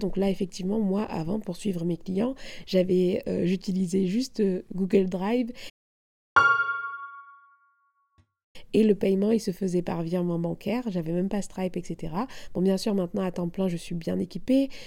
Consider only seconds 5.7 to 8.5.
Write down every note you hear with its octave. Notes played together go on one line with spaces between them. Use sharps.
C#6 F6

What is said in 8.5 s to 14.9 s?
et le paiement, il se faisait par virement bancaire. J'avais même pas Stripe, etc. Bon, bien sûr, maintenant, à temps plein, je suis bien équipée.